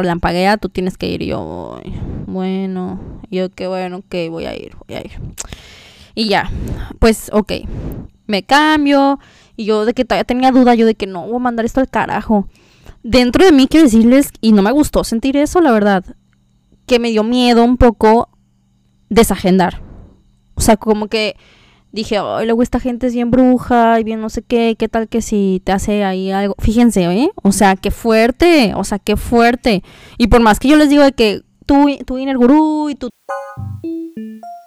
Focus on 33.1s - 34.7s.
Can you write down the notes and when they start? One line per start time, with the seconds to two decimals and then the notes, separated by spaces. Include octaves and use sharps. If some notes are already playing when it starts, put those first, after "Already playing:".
33.29 C#5 G5 G#5 C6 D#6 F#6
33.57 G2 B2
33.84 E4
34.17 A3
34.43 F5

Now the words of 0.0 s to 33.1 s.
relampaguea, tú tienes que ir. Y yo, bueno, yo que bueno, que voy a ir, voy a ir. Y ya, pues ok, me cambio. Y yo de que todavía tenía duda, yo de que no voy a mandar esto al carajo. Dentro de mí quiero decirles, y no me gustó sentir eso, la verdad, que me dio miedo un poco desagendar. O sea, como que dije, ay, luego esta gente es bien bruja y bien no sé qué, qué tal que si te hace ahí algo. Fíjense, ¿eh? O sea, qué fuerte, o sea, qué fuerte. Y por más que yo les digo de que tú, tú el gurú y tú